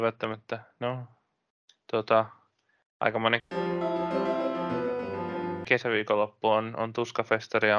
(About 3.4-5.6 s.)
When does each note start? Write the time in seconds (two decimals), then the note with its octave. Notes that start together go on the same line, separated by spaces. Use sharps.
3.51 F3 G3
3.66 F3
3.81 E4
3.96 F3
4.11 G3 C4
4.25 E4
4.40 C4
4.55 F3
4.70 B2 B3
4.85 B3
4.99 G2 B3
5.13 F3
5.29 G2 F3
5.43 F3